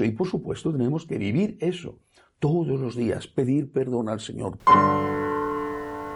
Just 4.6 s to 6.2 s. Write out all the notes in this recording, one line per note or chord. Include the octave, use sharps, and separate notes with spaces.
G2 D3 F#3 C6